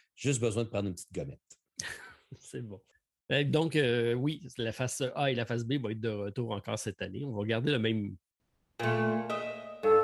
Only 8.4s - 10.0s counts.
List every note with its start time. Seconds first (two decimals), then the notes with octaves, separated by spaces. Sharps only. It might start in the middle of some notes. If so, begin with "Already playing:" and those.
8.80 A#2 A3
9.30 D#5 E5
9.83 G2 A4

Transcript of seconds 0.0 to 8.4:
Juste besoin de prendre une petite gommette. c'est bon. Euh, donc, euh, oui, la face A et la face B vont être de retour encore cette année. On va garder le même,